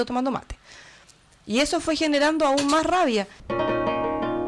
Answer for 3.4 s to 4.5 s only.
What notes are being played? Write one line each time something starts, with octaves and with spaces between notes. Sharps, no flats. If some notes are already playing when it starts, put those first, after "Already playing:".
A#2 C#4
D#4
A#2 C#4
A#3 D#4
A#3
A#2 F4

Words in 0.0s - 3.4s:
tomando mate. Y eso fue generando aún más rabia.